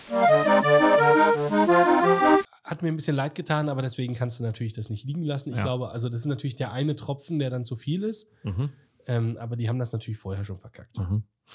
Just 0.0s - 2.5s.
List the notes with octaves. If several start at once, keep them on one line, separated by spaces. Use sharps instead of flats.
G3 A#3
F5
D3 D#5
G#3 C4 D#4 D5
D3 D5
G#3 C4 D#4
D3 A#4
G#3 D#4
D3
G#3 D#4
F3 F4
C4 D#4
F3 G4
C4 D#4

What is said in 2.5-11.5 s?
hat mir ein bisschen leid getan, aber deswegen kannst du natürlich das nicht liegen lassen. Ich Ja. glaube, also das ist natürlich der eine Tropfen, der dann zu viel ist. Mhm. Ähm, aber die haben das natürlich vorher schon verkackt.